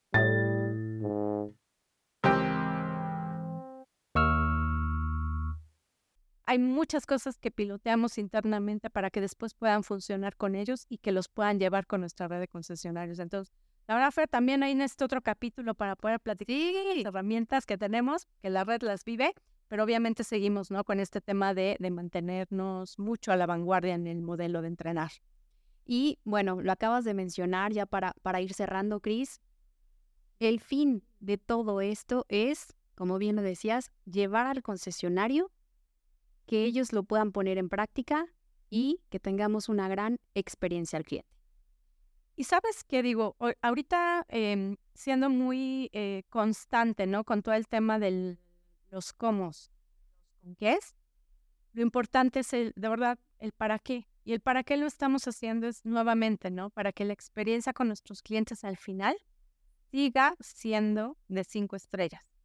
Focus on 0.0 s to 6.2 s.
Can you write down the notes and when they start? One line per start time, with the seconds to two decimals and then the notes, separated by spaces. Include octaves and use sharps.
0.14 A2 G3 A6
1.02 G#2
2.24 C#2 G#2 E3 C4 G4 A#4 G5
4.15 D#2 C#6 E6 F6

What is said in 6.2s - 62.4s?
hay muchas cosas que piloteamos internamente para que después puedan funcionar con ellos y que los puedan llevar con nuestra red de concesionarios. Entonces, la verdad, Fer, también hay en este otro capítulo para poder platicar las herramientas que tenemos, que la red las vive pero obviamente seguimos ¿no? con este tema de, de mantenernos mucho a la vanguardia en el modelo de entrenar. Y bueno, lo acabas de mencionar ya para, para ir cerrando, Cris. El fin de todo esto es, como bien lo decías, llevar al concesionario, que ellos lo puedan poner en práctica y que tengamos una gran experiencia al cliente. Y sabes qué digo, ahorita em, siendo muy eh, constante, ¿no? Con todo el tema del los cómo, con qué es. Lo importante es el, de verdad, el para qué. Y el para qué lo estamos haciendo es nuevamente, ¿no? Para que la experiencia con nuestros clientes al final siga siendo de cinco estrellas.